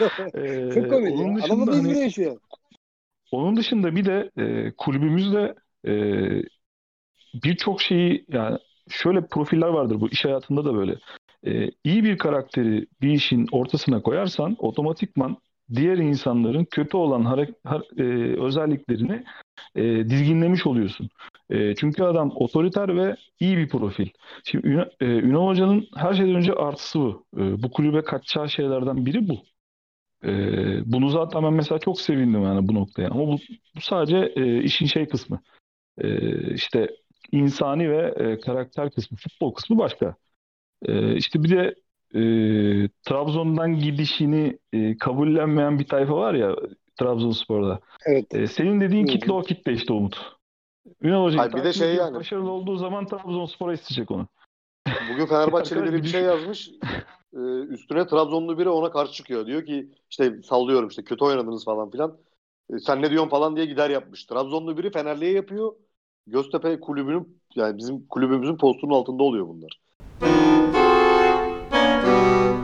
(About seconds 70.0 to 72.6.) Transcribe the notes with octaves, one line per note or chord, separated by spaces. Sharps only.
D#3 F3 B3 D4 D#4
C4 F4 F#4 G#4 A4
A#3 B3 C#4 D4
B2 G3 B3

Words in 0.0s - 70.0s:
ee, Çok komik. Onun dışında, Adamı da İzmir'de hani, yaşıyor. Onun dışında bir de e, kulübümüzde e, birçok şeyi yani şöyle profiller vardır bu iş hayatında da böyle. E, iyi bir karakteri bir işin ortasına koyarsan otomatikman diğer insanların kötü olan hare, har, e, özelliklerini e, dizginlemiş oluyorsun. E, çünkü adam otoriter ve iyi bir profil. Şimdi Ünal, e, Ünal Hoca'nın her şeyden önce artısı bu. E, bu kulübe kaçacağı şeylerden biri bu. E, bunu zaten ben mesela çok sevindim yani bu noktaya. Ama bu, bu sadece e, işin şey kısmı. E, işte insani ve e, karakter kısmı, futbol kısmı başka. E, işte bir de e, Trabzon'dan gidişini e, kabullenmeyen bir tayfa var ya Trabzonspor'da. Evet. E, senin dediğin Hı. kitle o kitle işte Umut. Ünal Hoca'yı Hayır, bir de şey yani. başarılı olduğu zaman Trabzonspor'a isteyecek onu. Bugün Fenerbahçeli biri bir şey yazmış. Ee, üstüne Trabzonlu biri ona karşı çıkıyor. Diyor ki işte sallıyorum işte kötü oynadınız falan filan. Ee, sen ne diyorsun falan diye gider yapmış. Trabzonlu biri Fenerli'ye yapıyor. Göztepe kulübünün yani bizim kulübümüzün postunun altında oluyor bunlar.